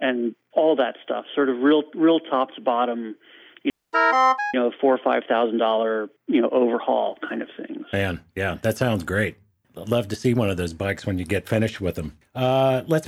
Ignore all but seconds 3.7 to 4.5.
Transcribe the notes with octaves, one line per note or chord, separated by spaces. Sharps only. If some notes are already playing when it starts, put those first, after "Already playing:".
E4 A#4 A#5
C4 C6
G#5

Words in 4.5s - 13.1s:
know, four or five thousand dollar, you know, overhaul kind of things. Man, yeah, that sounds great. I'd love to see one of those bikes when you get finished with them. Uh, let's